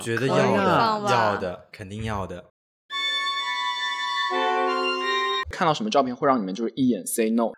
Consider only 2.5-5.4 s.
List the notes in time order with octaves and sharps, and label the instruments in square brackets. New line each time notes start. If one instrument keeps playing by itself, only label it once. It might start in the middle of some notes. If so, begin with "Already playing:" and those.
[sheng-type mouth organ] C#6 [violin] A6 C#7
[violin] B5 A6
[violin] C4 A4 [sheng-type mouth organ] F#4
[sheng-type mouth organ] C6 [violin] F6
[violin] G4 A#6